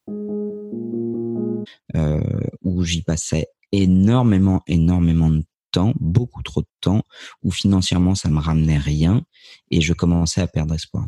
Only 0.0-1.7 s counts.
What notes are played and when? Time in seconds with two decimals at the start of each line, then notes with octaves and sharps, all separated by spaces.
0.07 G#3 G#4
0.29 G#3
0.49 G#3
0.72 A#2
0.92 A#2
1.14 A#2
1.35 G#3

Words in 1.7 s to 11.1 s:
euh, où j'y passais énormément, énormément de beaucoup trop de temps, où financièrement ça me ramenait rien et je commençais à perdre espoir.